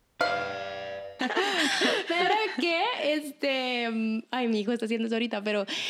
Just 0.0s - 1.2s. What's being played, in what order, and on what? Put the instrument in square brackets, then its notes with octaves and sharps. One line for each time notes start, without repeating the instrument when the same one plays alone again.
[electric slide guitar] B4 D5 [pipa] F5